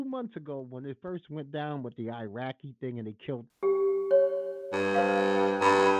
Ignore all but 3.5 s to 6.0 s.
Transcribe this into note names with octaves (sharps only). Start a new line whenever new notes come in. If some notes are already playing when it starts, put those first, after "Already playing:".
G4
C#5
G2
C5 F5
G2 A#5 B5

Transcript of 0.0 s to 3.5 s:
months ago when it first went down with the Iraqi thing and they killed